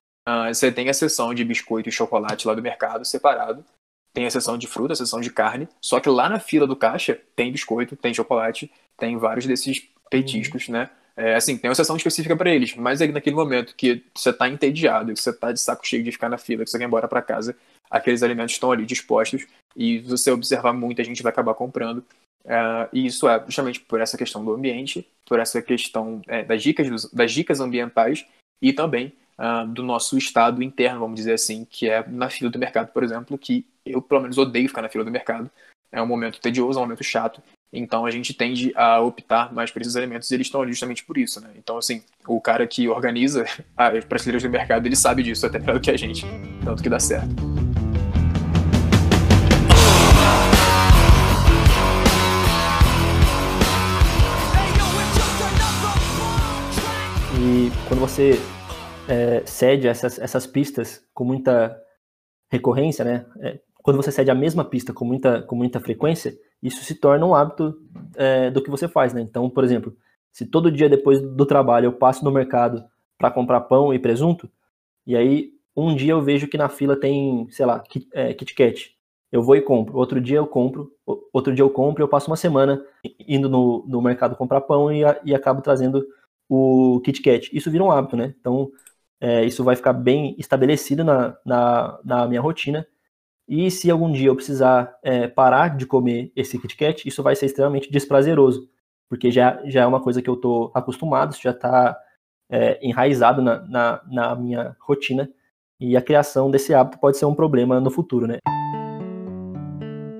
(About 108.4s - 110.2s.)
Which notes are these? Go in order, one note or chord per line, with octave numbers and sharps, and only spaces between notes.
D3 A5
A3
F#3
F#2
D3
A3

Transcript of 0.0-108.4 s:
uh, você tem a seção de biscoito e chocolate lá do mercado separado, tem a seção de fruta, a seção de carne, só que lá na fila do caixa tem biscoito, tem chocolate, tem vários desses petiscos, uhum. né? É, assim, tem uma sessão específica para eles, mas aí naquele momento que você tá entediado, que você tá de saco cheio de ficar na fila, que você quer ir embora para casa, aqueles alimentos estão ali dispostos e você observar muito, a gente vai acabar comprando. É, e isso é justamente por essa questão do ambiente, por essa questão é, das, dicas, das dicas ambientais e também uh, do nosso estado interno, vamos dizer assim, que é na fila do mercado, por exemplo, que eu pelo menos odeio ficar na fila do mercado. É um momento tedioso, é um momento chato, então a gente tende a optar mais por esses alimentos e eles estão ali justamente por isso, né? Então, assim, o cara que organiza as prateleiras do mercado, ele sabe disso até melhor do que a gente. Tanto que dá certo. E quando você é, cede essas, essas pistas com muita recorrência, né? É, quando você cede a mesma pista com muita, com muita frequência, isso se torna um hábito é, do que você faz, né? Então, por exemplo, se todo dia depois do trabalho eu passo no mercado para comprar pão e presunto, e aí um dia eu vejo que na fila tem, sei lá, Kit, é, Kit Kat. Eu vou e compro. Outro dia eu compro. Outro dia eu compro eu passo uma semana indo no, no mercado comprar pão e, e acabo trazendo o Kit Kat. Isso vira um hábito, né? Então, é, isso vai ficar bem estabelecido na, na, na minha rotina e se algum dia eu precisar é, parar de comer esse Kit Kat, isso vai ser extremamente desprazeroso, porque já, já é uma coisa que eu estou acostumado, já está é, enraizado na, na, na, minha rotina, e a criação desse hábito pode ser um problema no futuro, né?